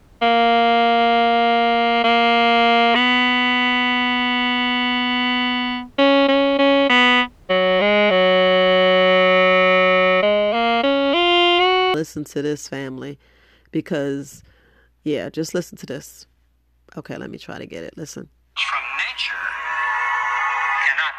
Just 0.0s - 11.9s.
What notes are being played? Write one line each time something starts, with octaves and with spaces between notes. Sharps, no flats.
A#3
A#3
B3
C#4
C#4
C#4
B3
F#3
G#3
F#3
G#3
A#3
C#4
F4
F#4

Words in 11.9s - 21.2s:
listen to this family because yeah, just listen to this. Okay, let me try to get it. Listen. From nature cannot